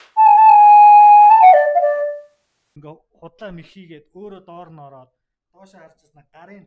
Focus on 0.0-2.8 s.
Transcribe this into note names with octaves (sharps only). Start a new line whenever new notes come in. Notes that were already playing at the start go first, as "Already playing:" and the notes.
A5
G#5
A5
G#5
A5
F#5
D5
F5
D5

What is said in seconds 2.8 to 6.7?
ингээ худлаа михийгээд өөрөө доор нь ороод доошоо харж яснаа гарын